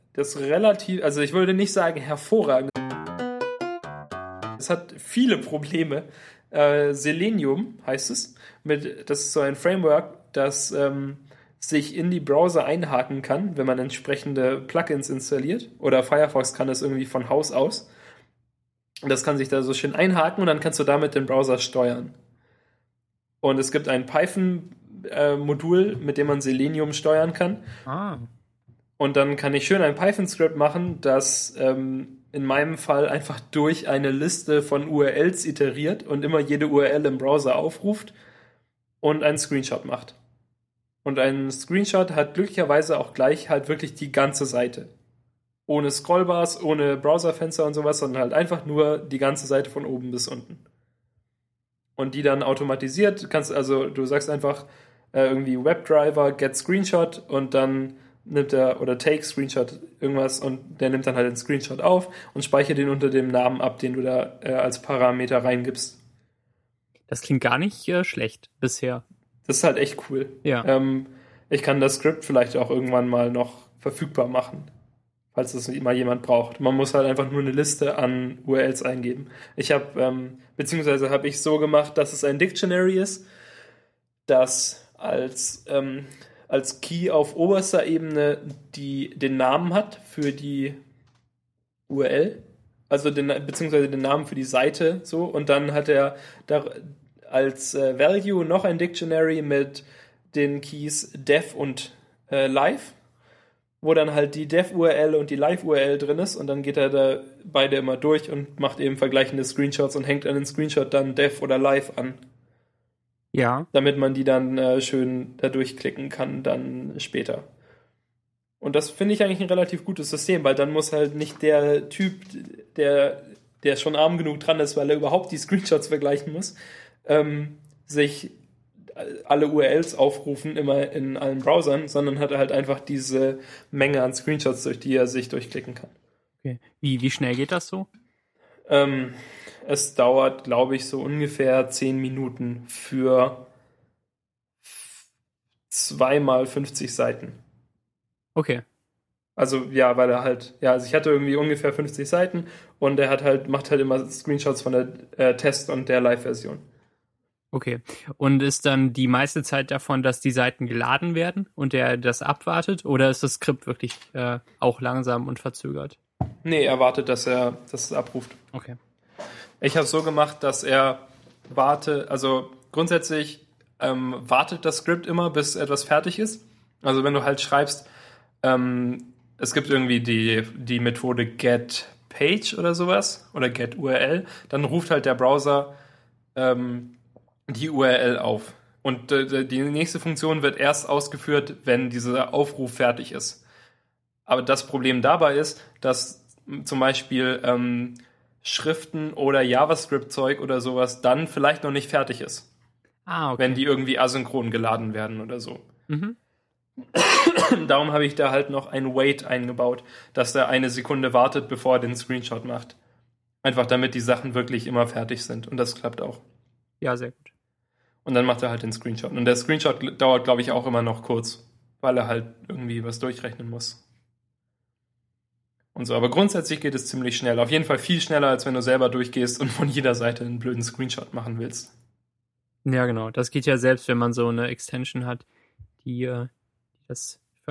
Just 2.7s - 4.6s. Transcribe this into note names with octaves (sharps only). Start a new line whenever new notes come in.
C3
D#2
F2
B3
B4
F4
D2
F#2
A2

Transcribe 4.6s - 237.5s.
es hat viele Probleme. Äh, Selenium heißt es. Mit, das ist so ein Framework, das ähm, sich in die Browser einhaken kann, wenn man entsprechende Plugins installiert. Oder Firefox kann das irgendwie von Haus aus. Und das kann sich da so schön einhaken und dann kannst du damit den Browser steuern. Und es gibt ein Python-Modul, mit dem man Selenium steuern kann. Ah. Und dann kann ich schön ein Python-Skript machen, das ähm, in meinem Fall einfach durch eine Liste von URLs iteriert und immer jede URL im Browser aufruft und einen Screenshot macht. Und ein Screenshot hat glücklicherweise auch gleich halt wirklich die ganze Seite. Ohne Scrollbars, ohne Browserfenster und sowas, sondern halt einfach nur die ganze Seite von oben bis unten. Und die dann automatisiert, kannst also, du sagst einfach äh, irgendwie WebDriver, get Screenshot und dann nimmt er oder take Screenshot irgendwas und der nimmt dann halt den Screenshot auf und speichert den unter dem Namen ab, den du da äh, als Parameter reingibst. Das klingt gar nicht äh, schlecht bisher. Das ist halt echt cool. Ja. Ähm, ich kann das Skript vielleicht auch irgendwann mal noch verfügbar machen, falls das mal jemand braucht. Man muss halt einfach nur eine Liste an URLs eingeben. Ich habe, ähm, beziehungsweise habe ich so gemacht, dass es ein Dictionary ist, das als, ähm, als Key auf oberster Ebene die, den Namen hat für die URL, also den, beziehungsweise den Namen für die Seite so und dann hat er da als äh, Value noch ein Dictionary mit den Keys dev und äh, live, wo dann halt die dev-URL und die live-URL drin ist und dann geht er da beide immer durch und macht eben vergleichende Screenshots und hängt an den Screenshot dann dev oder live an, Ja. damit man die dann äh, schön da durchklicken kann dann später. Und das finde ich eigentlich ein relativ gutes System, weil dann muss halt nicht der Typ, der, der schon arm genug dran ist, weil er überhaupt die Screenshots vergleichen muss, ähm, sich alle URLs aufrufen, immer in allen Browsern, sondern hat halt einfach diese Menge an Screenshots, durch die er sich durchklicken kann. Okay. Wie, wie schnell geht das so? Ähm, es dauert, glaube ich, so ungefähr zehn Minuten für zweimal 50 Seiten. Okay. Also ja, weil er halt, ja, also ich hatte irgendwie ungefähr 50 Seiten und er hat halt, macht halt immer Screenshots von der äh, Test- und der Live-Version. Okay. Und ist dann die meiste Zeit davon, dass die Seiten geladen werden und er das abwartet? Oder ist das Skript wirklich äh, auch langsam und verzögert? Nee, er wartet, dass er das abruft. Okay. Ich habe es so gemacht, dass er warte, also grundsätzlich ähm, wartet das Skript immer, bis etwas fertig ist. Also wenn du halt schreibst, ähm, es gibt irgendwie die, die Methode get page oder sowas oder get URL, dann ruft halt der Browser ähm, die URL auf. Und äh, die nächste Funktion wird erst ausgeführt, wenn dieser Aufruf fertig ist. Aber das Problem dabei ist, dass zum Beispiel ähm, Schriften oder JavaScript-Zeug oder sowas dann vielleicht noch nicht fertig ist. Ah, okay. Wenn die irgendwie asynchron geladen werden oder so. Mhm. Darum habe ich da halt noch ein Wait eingebaut, dass er eine Sekunde wartet, bevor er den Screenshot macht. Einfach damit die Sachen wirklich immer fertig sind. Und das klappt auch. Ja, sehr gut. Und dann macht er halt den Screenshot. Und der Screenshot dauert, glaube ich, auch immer noch kurz, weil er halt irgendwie was durchrechnen muss. Und so, aber grundsätzlich geht es ziemlich schnell. Auf jeden Fall viel schneller, als wenn du selber durchgehst und von jeder Seite einen blöden Screenshot machen willst. Ja, genau. Das geht ja selbst, wenn man so eine Extension hat, die, äh, die das für